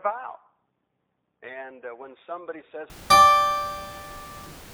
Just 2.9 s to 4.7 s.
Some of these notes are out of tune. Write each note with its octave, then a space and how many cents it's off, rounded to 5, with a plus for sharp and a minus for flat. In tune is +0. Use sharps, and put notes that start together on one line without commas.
D5 +0 G5 +0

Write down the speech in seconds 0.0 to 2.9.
vow. And uh, when somebody says,